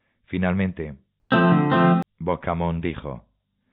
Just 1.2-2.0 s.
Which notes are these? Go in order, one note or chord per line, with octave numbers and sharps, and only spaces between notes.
F3 A3 C4
D3
F3 A3 C4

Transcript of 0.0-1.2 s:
Finalmente,